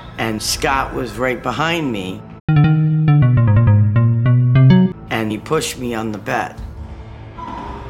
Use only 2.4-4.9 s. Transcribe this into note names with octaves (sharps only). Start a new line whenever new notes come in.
D#3
D3
D#3
D3
B2
A#2
G#2
A#2
G#2
A#2
B2
C3
F#3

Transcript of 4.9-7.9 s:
and he pushed me on the bed.